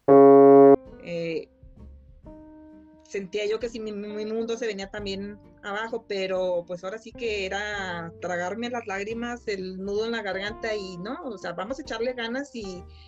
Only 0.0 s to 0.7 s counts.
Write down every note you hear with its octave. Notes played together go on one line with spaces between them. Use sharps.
C#3